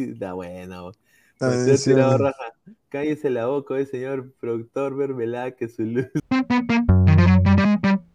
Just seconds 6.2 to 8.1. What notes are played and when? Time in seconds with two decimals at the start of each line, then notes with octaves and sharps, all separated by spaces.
6.32 C4
6.51 B3
6.70 A#3
6.89 F#2
7.07 D#3
7.18 F3
7.27 F#3
7.46 G3
7.58 G3
7.65 G#3
7.84 G3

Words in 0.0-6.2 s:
Está bueno. Cállese la boca, el señor productor Vermelá, que su luz.